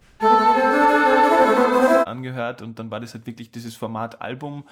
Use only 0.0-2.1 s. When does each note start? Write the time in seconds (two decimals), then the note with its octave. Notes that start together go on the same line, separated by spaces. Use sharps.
0.21 A3 A4
0.29 B3
0.37 A3
0.46 B3
0.55 C4 A4
0.72 D4
0.88 D4
1.05 C4
1.22 D4
1.30 E4
1.38 C4
1.46 A3
1.55 B3 C5
1.72 B3
1.81 C4
1.89 E4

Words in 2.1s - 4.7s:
angehört und dann war das halt wirklich dieses Format Album,